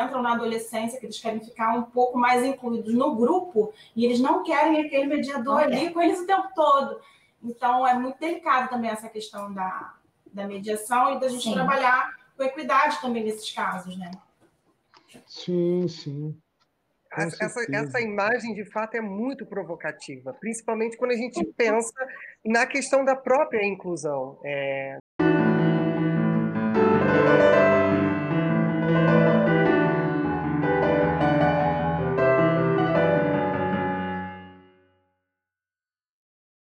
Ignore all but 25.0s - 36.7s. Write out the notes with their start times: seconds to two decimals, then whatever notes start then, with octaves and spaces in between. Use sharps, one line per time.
25.19 E3 D4 F#4
25.38 A2
25.58 E3
25.78 E3
25.97 E3
26.16 A2
26.35 A2
26.55 A2
26.74 G2 F#4 A4
26.94 D3
27.01 C5
27.08 B4
27.13 D3 A4 C5
27.26 B4 D5
27.33 G2
27.40 D5
27.52 G2 C5 E5
27.72 G2
27.91 D3
28.10 D3
28.31 E3
28.49 A2
28.69 E3
28.82 B4
28.88 E3
28.95 C5
29.07 A2 B4 D5
29.17 E5
29.26 A2 B4 D5
29.46 E3 G4 B4
29.65 E3 D4 F#4
29.85 D3
30.05 D3
30.24 E2
30.44 D3
30.62 E2 G4 B4
30.82 D3 B4 D5
31.01 E2
31.20 D3 D5 F#5
31.40 E2 D5 F#5
31.59 E2
31.79 E2
31.98 C3
32.18 C3 C5 E5
32.38 E3
32.57 C3
32.76 E3 F#5
32.87 E5
32.95 F#2 B4 D5
33.14 D3
33.34 F#2
33.54 F#2
33.73 F#2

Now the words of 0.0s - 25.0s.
entram na adolescência, que eles querem ficar um pouco mais incluídos no grupo e eles não querem aquele mediador Não ali com eles o tempo todo. Então, é muito delicado também essa questão da, da mediação e da gente Sim. trabalhar com equidade também nesses casos, né? Sim, sim. Essa, essa imagem, de fato, é muito provocativa, principalmente quando a gente pensa na questão da própria inclusão. É,